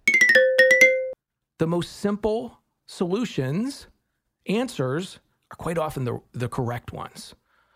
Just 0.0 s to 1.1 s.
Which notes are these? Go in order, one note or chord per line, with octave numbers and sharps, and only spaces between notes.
C#7
C7
B6
A#6
C5 A6
C5 A#6
B6
C5 C7